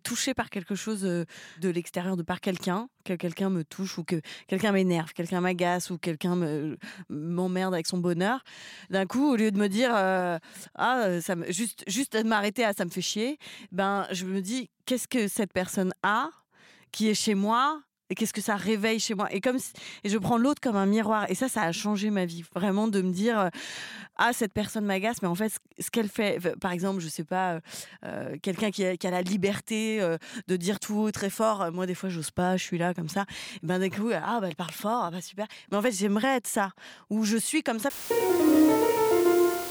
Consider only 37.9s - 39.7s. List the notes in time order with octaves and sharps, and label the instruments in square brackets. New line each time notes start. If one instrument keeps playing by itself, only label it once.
[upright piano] A#4
F#4
F4
D#4
C#4
D#4
A4
A#4
A4
F4
F4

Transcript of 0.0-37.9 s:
touchée par quelque chose de l'extérieur, de par quelqu'un, que quelqu'un me touche ou que quelqu'un m'énerve, quelqu'un m'agace ou quelqu'un m'emmerde avec son bonheur, d'un coup, au lieu de me dire euh, ah ça me, juste juste de m'arrêter à ça me fait chier, ben je me dis qu'est-ce que cette personne a qui est chez moi et qu'est-ce que ça réveille chez moi? Et comme et je prends l'autre comme un miroir. Et ça ça a changé ma vie vraiment de me dire euh, ah cette personne m'agace mais en fait ce qu'elle fait par exemple je sais pas euh, euh, quelqu'un qui, a, la liberté de dire tout très fort moi des fois j'ose pas je suis là comme ça. Et ben d'un coup ah bah elle parle fort ah bah super. Mais en fait j'aimerais être ça. Où je suis comme ça